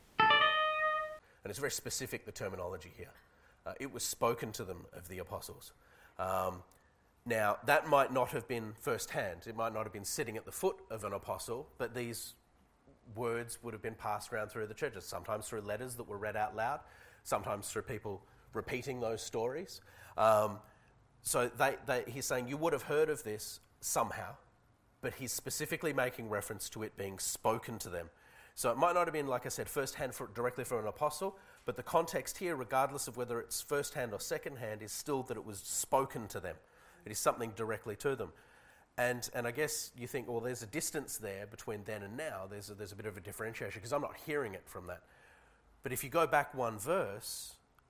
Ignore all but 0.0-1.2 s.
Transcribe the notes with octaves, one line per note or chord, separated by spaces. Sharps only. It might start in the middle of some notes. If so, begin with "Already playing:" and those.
A4
D5
D#5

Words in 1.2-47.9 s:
And it's very specific, the terminology here. Uh, it was spoken to them of the apostles. Um, now, that might not have been firsthand. It might not have been sitting at the foot of an apostle, but these words would have been passed around through the churches, sometimes through letters that were read out loud, sometimes through people repeating those stories. Um, so they, they, he's saying you would have heard of this somehow, but he's specifically making reference to it being spoken to them so it might not have been, like I said, first hand for, directly from an apostle, but the context here, regardless of whether it's first hand or second hand, is still that it was spoken to them. It is something directly to them. And, and I guess you think, well, there's a distance there between then and now. There's a, there's a bit of a differentiation because I'm not hearing it from that. But if you go back one verse,